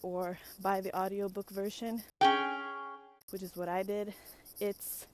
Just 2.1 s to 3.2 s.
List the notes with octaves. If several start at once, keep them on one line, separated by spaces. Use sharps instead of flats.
C#4 G#4 G5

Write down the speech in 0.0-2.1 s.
or buy the audiobook version,